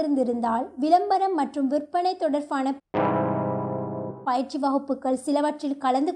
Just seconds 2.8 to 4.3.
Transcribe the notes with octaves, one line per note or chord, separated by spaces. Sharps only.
G#2 C3 E3 G3